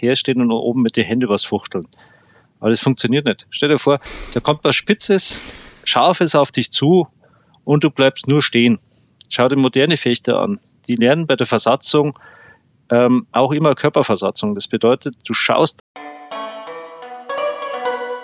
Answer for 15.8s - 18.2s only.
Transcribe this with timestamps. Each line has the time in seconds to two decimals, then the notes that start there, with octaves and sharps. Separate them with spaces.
15.96 D3
16.31 A3 C#4
16.67 E3
17.02 B3
17.29 C#5
17.38 E3 D5
17.62 C#5
17.73 B3
17.85 B4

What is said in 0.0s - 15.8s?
herstehen und oben mit den Händen was fuchteln. Aber das funktioniert nicht. Stell dir vor, da kommt was Spitzes, Scharfes auf dich zu und du bleibst nur stehen. Schau dir moderne Fechter an. Die lernen bei der Versatzung ähm, auch immer Körperversatzung. Das bedeutet, du schaust,